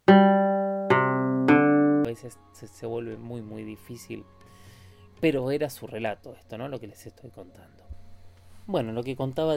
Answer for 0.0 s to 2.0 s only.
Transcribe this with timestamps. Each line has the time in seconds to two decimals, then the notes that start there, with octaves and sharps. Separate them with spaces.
0.08 G3
0.90 C3
1.48 D3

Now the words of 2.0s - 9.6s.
veces se, se, vuelve muy muy difícil. Pero era su relato esto, ¿no? Lo que les estoy contando. Bueno, lo que contaba